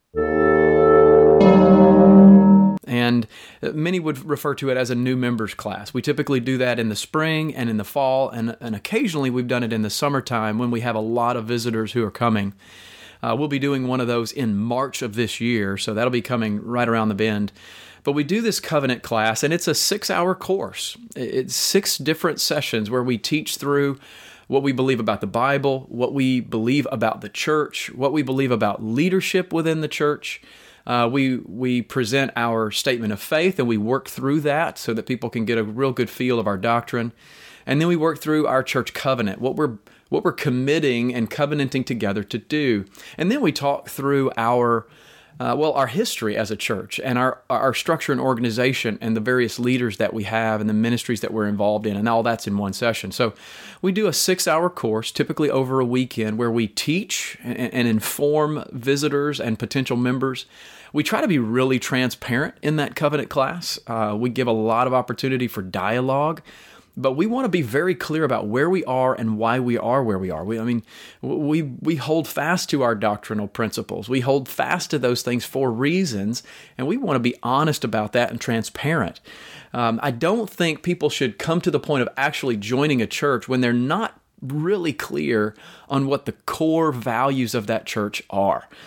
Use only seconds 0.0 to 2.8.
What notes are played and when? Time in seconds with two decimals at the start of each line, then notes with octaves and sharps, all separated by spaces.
0.16 D#2 A4
1.40 F#3 G3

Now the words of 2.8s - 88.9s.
And many would refer to it as a new members class. We typically do that in the spring and in the fall, and, and occasionally we've done it in the summertime when we have a lot of visitors who are coming. Uh, we'll be doing one of those in March of this year, so that'll be coming right around the bend. But we do this covenant class, and it's a six hour course. It's six different sessions where we teach through what we believe about the Bible, what we believe about the church, what we believe about leadership within the church, uh, we we present our statement of faith and we work through that so that people can get a real good feel of our doctrine, and then we work through our church covenant, what we're what we're committing and covenanting together to do, and then we talk through our uh, well, our history as a church and our, our structure and organization and the various leaders that we have and the ministries that we're involved in, and all that's in one session. So we do a six hour course, typically over a weekend, where we teach and, and inform visitors and potential members. We try to be really transparent in that covenant class. Uh, we give a lot of opportunity for dialogue but we want to be very clear about where we are and why we are where we are. We, I mean, we we hold fast to our doctrinal principles. We hold fast to those things for reasons, and we want to be honest about that and transparent. Um, I don't think people should come to the point of actually joining a church when they're not really clear on what the core values of that church are.